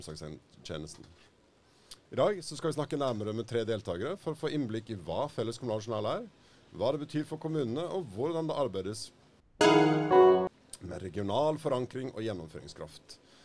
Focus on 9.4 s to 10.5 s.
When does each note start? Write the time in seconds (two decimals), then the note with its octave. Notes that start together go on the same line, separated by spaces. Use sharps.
9.61 D#3 F3 D#4 E4 G#4 F5 F#5
10.11 F#2 F#4 B4 C#5